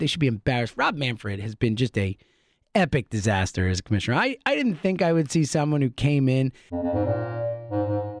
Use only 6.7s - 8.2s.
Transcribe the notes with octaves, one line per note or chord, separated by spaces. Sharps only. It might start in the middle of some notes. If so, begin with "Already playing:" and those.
F2
F2
G#2
A#2
G#2
G#2